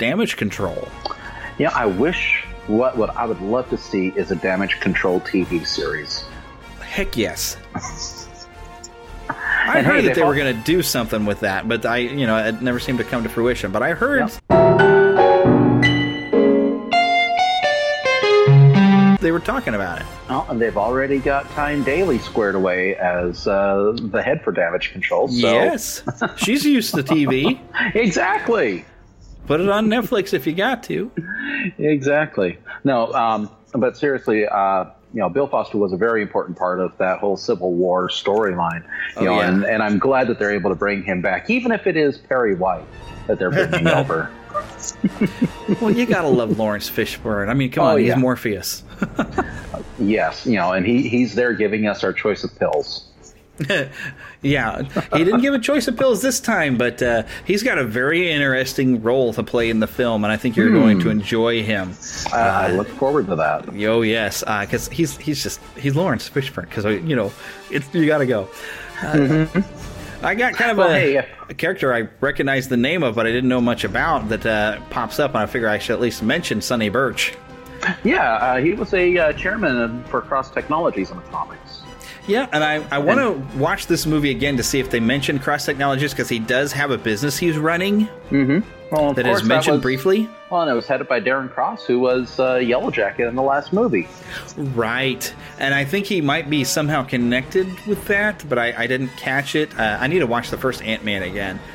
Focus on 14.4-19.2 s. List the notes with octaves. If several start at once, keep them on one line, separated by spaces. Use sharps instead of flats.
D#1 E3 F#4 E5 A#5
G3 G4 A5 F#6
F#4 A#4 C#5 G5 G#5
A#1 B2 D3
B6 F#7
G#3 A#3 C#4 G#4
F5
F#5
D5
C5
G#4
C#3
G3